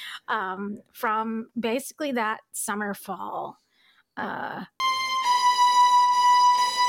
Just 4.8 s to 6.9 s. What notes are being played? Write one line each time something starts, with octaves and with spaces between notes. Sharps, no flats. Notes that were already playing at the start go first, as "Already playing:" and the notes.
Already playing: C6
B5
B5
B5